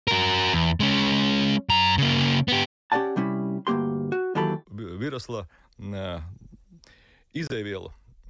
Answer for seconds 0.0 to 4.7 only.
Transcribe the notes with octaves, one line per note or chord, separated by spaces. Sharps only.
F#4 A#4
E2
G#3 C#4
F#2 A#5
C#3 A#3
B3 G4
C#4 G4 C5 D5 F#5 A5
C3 G3 C#4 E4
D2 G2 A#3 G4 C6
F#4
D#2 E3 F#3 G4 A4 B5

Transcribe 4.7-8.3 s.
Ви- Выросло э, и заявил.